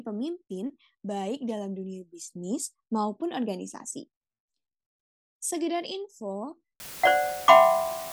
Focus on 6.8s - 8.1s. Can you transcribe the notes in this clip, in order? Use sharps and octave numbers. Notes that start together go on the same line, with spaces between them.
C5 D5 F#5
E5 F#5 G5 B5 C6 D6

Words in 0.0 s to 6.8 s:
pemimpin baik dalam dunia bisnis maupun organisasi. Sekedar info,